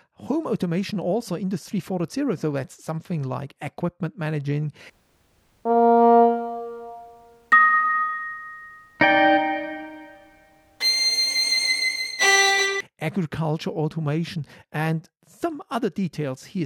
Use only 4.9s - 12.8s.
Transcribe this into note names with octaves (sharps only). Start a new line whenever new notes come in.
A#3
D#6 A#6
D#4 D5 G5
C7
G4 B6